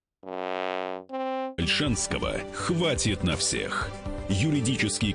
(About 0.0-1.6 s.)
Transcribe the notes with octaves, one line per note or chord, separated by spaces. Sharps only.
F#2
C4